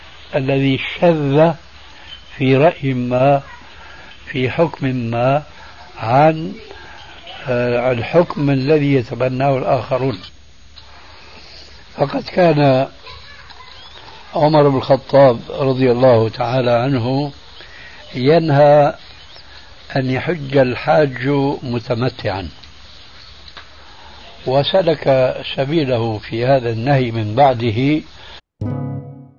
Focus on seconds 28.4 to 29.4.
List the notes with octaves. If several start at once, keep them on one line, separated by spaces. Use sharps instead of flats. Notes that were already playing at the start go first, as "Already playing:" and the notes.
G#2 C#3 B3